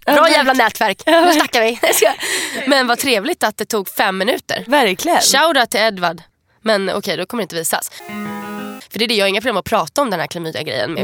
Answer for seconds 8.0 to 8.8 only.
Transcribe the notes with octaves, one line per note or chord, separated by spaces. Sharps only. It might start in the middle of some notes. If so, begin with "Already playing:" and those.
Already playing: F4 G#4
G#3
E3
G#3
C4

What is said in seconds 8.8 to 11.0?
För det är det, jag har inga problem att prata om den här klamydia-grejen med,